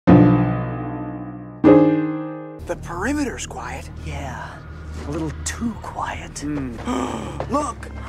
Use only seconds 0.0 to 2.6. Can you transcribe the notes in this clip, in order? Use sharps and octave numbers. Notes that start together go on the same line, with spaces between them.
B1 D3 F3
D#3 D4 G#4 C5